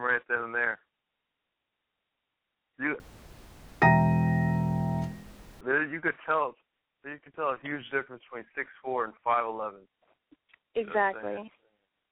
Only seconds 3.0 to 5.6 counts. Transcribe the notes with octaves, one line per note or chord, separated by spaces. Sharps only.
E1 E5 G5 A#5 A#6 D#7